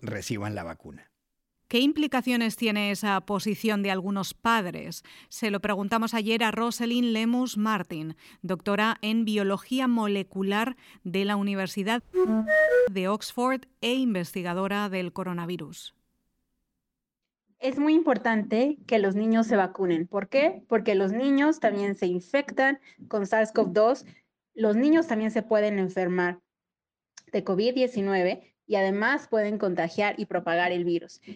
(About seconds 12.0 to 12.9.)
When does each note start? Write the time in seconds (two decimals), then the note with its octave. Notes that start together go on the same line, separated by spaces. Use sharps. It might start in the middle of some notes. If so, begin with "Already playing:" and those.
12.15 F#4
12.26 A3
12.46 D#5
12.70 B4